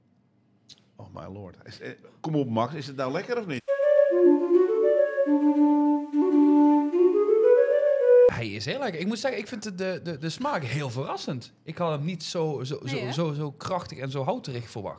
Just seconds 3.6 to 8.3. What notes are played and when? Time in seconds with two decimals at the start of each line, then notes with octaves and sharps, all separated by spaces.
3.68 C#5
3.82 D5
3.96 C#5
4.11 F4
4.25 D4
4.39 F4
4.54 F#4
4.68 A4
4.83 D5
4.97 C#5
5.26 D4
5.41 D4
5.55 D4
6.13 D4
6.22 F#4
6.31 D4
6.92 F4
6.99 F#4
7.13 G#4
7.28 A4
7.43 B4
7.57 C#5
7.70 D5
7.85 C#5
8.00 B4